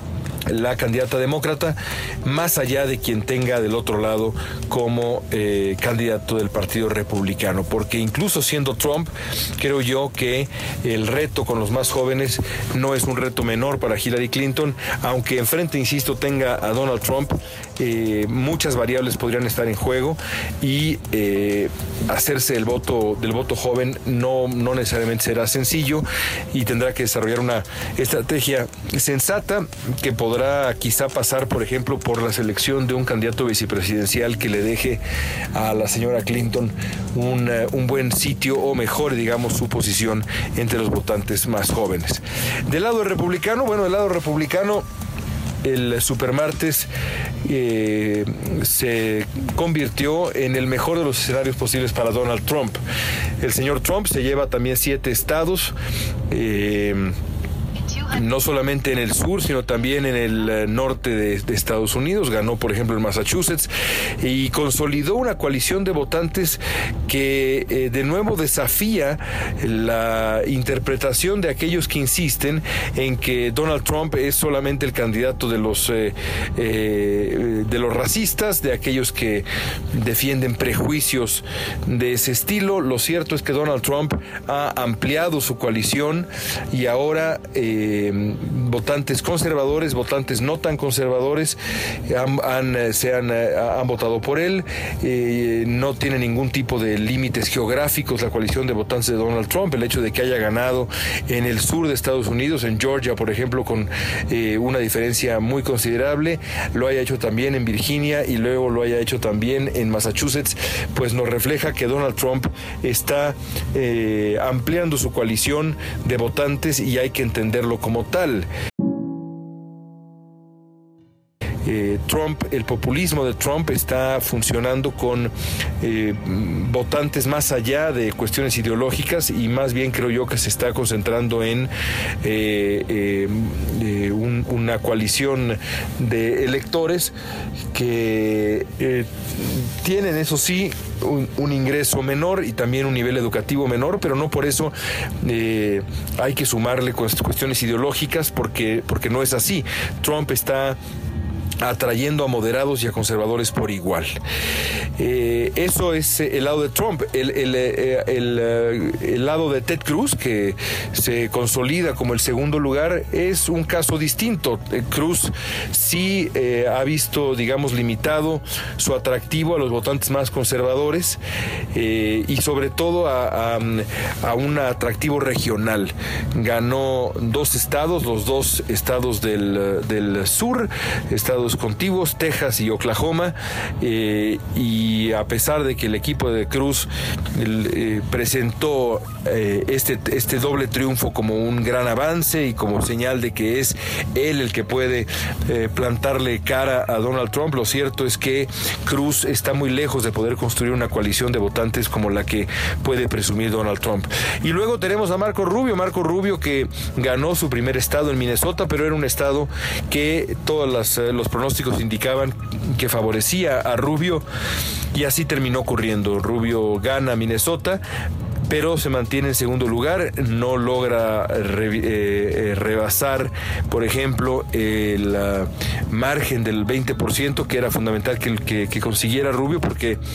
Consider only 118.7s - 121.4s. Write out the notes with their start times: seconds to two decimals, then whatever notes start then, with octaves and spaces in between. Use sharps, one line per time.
118.79 E3 C#4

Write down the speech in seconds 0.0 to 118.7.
la candidata demócrata, más allá de quien tenga del otro lado como eh, candidato del Partido Republicano, porque incluso siendo Trump, creo yo que el reto con los más jóvenes no es un reto menor para Hillary Clinton, aunque enfrente, insisto, tenga a Donald Trump, eh, muchas variables podrían estar en juego y eh, hacerse el voto del voto joven no, no necesariamente será sencillo y tendrá que desarrollar una estrategia sensata que podrá quizá pasar, por ejemplo, por la selección de un candidato vicepresidencial que le deje a la señora Clinton un, eh, un buen sitio o mejor, digamos, su posición entre los votantes más jóvenes. Del lado republicano, bueno, del lado republicano el supermartes eh, se convirtió en el mejor de los escenarios posibles para Donald Trump. El señor Trump se lleva también siete estados. eh, no solamente en el sur, sino también en el eh, norte de, Estados Unidos. Ganó, por ejemplo, en Massachusetts y consolidó una coalición de votantes que eh, de nuevo desafía la interpretación de aquellos que insisten en que Donald Trump es solamente el candidato de los eh, eh, de los racistas, de aquellos que defienden prejuicios de ese estilo. Lo cierto es que Donald Trump ha ampliado su coalición y ahora eh, votantes conservadores, votantes no tan conservadores, han, se han, han, votado por él, no tiene ningún tipo de límites geográficos la coalición de votantes de Donald Trump, el hecho de que haya ganado en el sur de Estados Unidos, en Georgia, por ejemplo, con una diferencia muy considerable, lo haya hecho también en Virginia y luego lo haya hecho también en Massachusetts, pues nos refleja que Donald Trump está eh, ampliando su coalición de votantes y hay que entenderlo como tal.